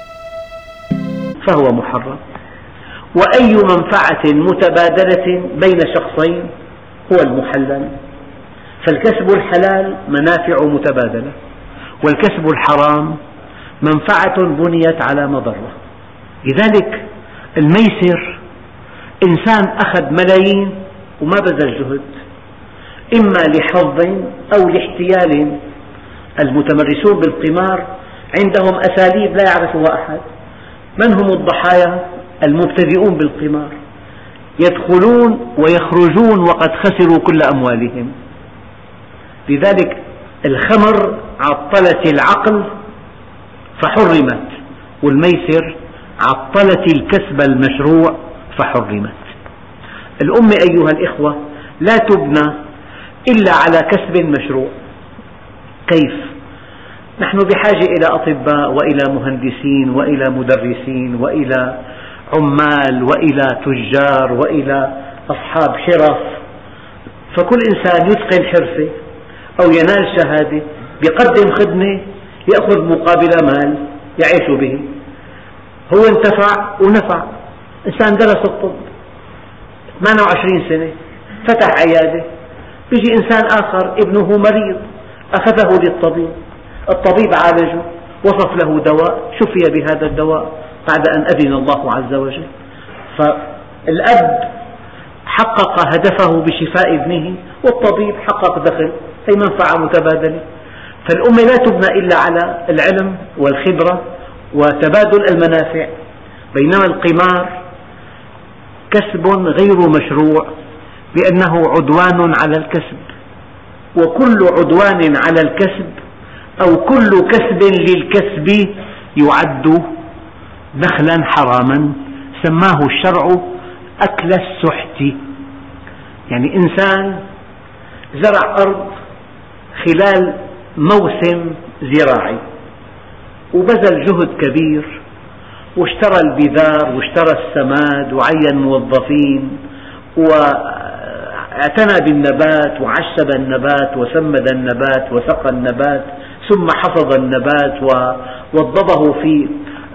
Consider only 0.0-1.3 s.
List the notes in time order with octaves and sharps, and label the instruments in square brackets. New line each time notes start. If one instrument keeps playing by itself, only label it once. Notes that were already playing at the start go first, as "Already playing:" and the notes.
Already playing: [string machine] E5
[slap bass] C3 E3 G3 C4 [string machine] C5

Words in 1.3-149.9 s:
فهو محرم. وأي منفعة متبادلة بين شخصين هو المحلل. فالكسب الحلال منافع متبادلة والكسب الحرام منفعة بنيت على مضرة. لذلك الميسر إنسان أخذ ملايين وما بذل جهد إما لحظ أو لاحتيال. المتمرسون بالقمار عندهم أساليب لا يعرفها أحد. من هم الضحايا؟ المبتدئون بالقمار يدخلون ويخرجون وقد خسروا كل أموالهم. لذلك الخمر عطلت العقل فحرمت والميسر عطلت الكسب المشروع فحرمت. الأمة أيها الإخوة لا تبنى إلا على كسب مشروع. كيف؟ نحن بحاجة إلى أطباء وإلى مهندسين وإلى مدرسين وإلى عمال وإلى تجار وإلى أصحاب حرف فكل إنسان يتقن حرفة أو ينال شهادة يقدم خدمة يأخذ مقابل مال يعيش به. هو انتفع ونفع. إنسان درس الطب 28 سنة فتح عيادة. بيجي إنسان آخر ابنه مريض أخذه للطبيب. الطبيب عالجه وصف له دواء شفي بهذا الدواء. بعد أن أذن الله عز وجل. فالأب حقق هدفه بشفاء ابنه والطبيب حقق دخل هي منفعة متبادلة فالأمة لا تبنى إلا على العلم والخبرة وتبادل المنافع. بينما القمار كسب غير مشروع لأنه عدوان على الكسب. وكل عدوان على الكسب أو كل كسب للكسب يعد نخلا حراما سماه الشرع أكل السحت. يعني إنسان زرع أرض خلال موسم زراعي وبذل جهد كبير واشترى البذار واشترى السماد وعين موظفين واعتنى بالنبات وعشب النبات وسمد النبات وسقى النبات ثم حفظ النبات ووضبه في